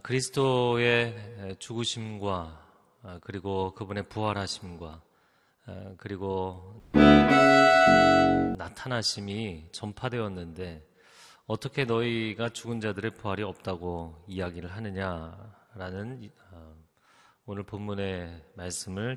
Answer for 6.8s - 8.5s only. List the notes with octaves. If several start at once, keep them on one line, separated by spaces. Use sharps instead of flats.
D2 B3 E4
C#3 E5 F#5
F#1